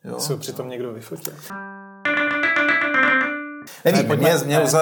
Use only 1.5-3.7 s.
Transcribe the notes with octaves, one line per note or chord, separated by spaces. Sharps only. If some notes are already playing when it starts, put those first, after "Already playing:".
Already playing: G3
D4
D4
D4
E4
D4
E4
D4
C4
D4
C4
D4